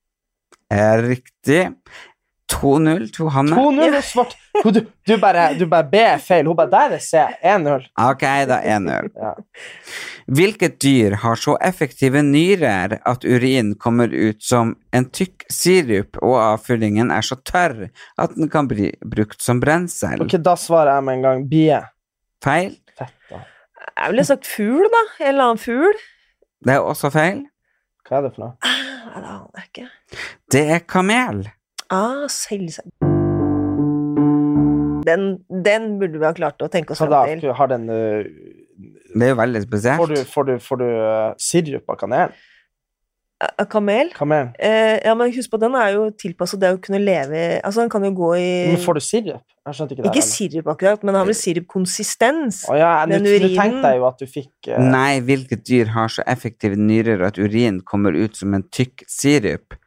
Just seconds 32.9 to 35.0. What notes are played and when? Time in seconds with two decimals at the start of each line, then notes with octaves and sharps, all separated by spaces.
33.02 G1
33.40 D3
33.78 D3
34.16 D3
34.55 D2